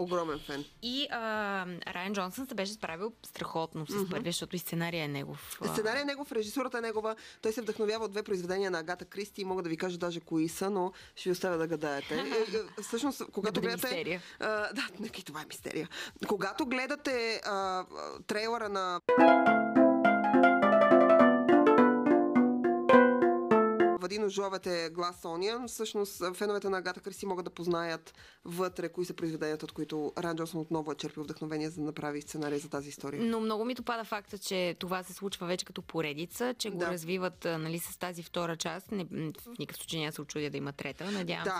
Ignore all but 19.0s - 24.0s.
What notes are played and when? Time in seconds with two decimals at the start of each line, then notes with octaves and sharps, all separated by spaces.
19.09 B4
19.18 C4 E4 G#5
19.28 F5
19.46 A3 F5
19.76 C4 E4
20.05 G#3 F5
20.24 G#5
20.34 C4 F4
20.43 F5
20.62 G#3 D5
20.72 E5
20.81 D5
20.91 C4 F4 E5
21.01 D5
21.10 E5
21.19 B3 D5
21.49 D4 F4
21.67 A4
21.78 B3 B4
22.06 D4 F4
22.36 B3
22.64 F4
22.89 C5
22.93 B3 B4
23.22 F4
23.51 A3 A4
23.80 F4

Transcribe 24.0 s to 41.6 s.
Вадино Жовете Glass Onion, всъщност феновете на Агата Кристи могат да познаят вътре кои са произведенията, от които Ран Джонсон отново е черпил вдъхновение за да направи сценарий за тази история. Но много ми допада факта, че това се случва вече като поредица, че го Да. развиват нали, с тази втора част. Не, в никакъв случай няма да се очудя да има трета. Надявам